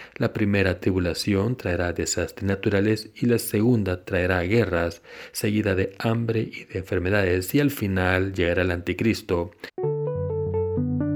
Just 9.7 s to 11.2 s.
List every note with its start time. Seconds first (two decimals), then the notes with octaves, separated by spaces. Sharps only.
9.78 F#4
9.83 D3 A4
10.07 B4
10.15 F#2
10.30 A4
10.46 F#2
10.54 A4
10.77 D3 B3
11.00 D4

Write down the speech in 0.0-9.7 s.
La primera tribulación traerá desastres naturales y la segunda traerá guerras, seguida de hambre y de enfermedades y al final llegará el anticristo.